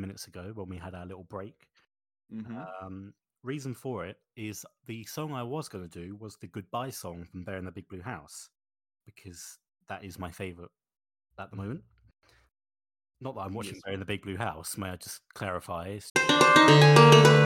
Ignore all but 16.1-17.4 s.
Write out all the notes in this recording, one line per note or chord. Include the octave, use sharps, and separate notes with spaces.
C5
D4
C5
D#4
D3
G#5
A#3
A3
B4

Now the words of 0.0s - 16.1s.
minutes ago when we had our little break. Mhm. Um, reason for it is the song I was going to do was the goodbye song from Bear in the Big Blue House because that is my favorite at the moment. Not that I'm watching Yes. Bear in the Big Blue House. May I just clarify? It's